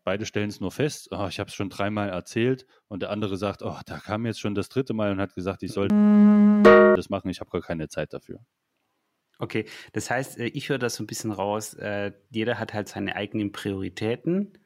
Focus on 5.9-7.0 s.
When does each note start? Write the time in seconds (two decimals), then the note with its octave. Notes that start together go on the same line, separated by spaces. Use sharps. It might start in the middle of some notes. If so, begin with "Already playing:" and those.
Already playing: G#3
6.65 F#4 A#4 D#5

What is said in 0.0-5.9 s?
Beide stellen es nur fest, oh, ich habe es schon dreimal erzählt und der andere sagt, oh, da kam jetzt schon das dritte Mal und hat gesagt, ich soll mhm.